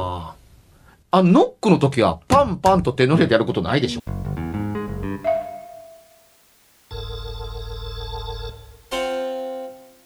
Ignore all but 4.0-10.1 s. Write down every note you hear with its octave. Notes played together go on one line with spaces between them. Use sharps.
F#1
G1
E2
G#2
G#3
F#1
G2
E5 F5
F#1 C2 G#2 A4 A#4 A5
C4 F4 C5 F5 F#5 A5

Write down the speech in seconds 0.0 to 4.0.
ああ、ノックの時はパンパンと手のひらでやることないでしあ。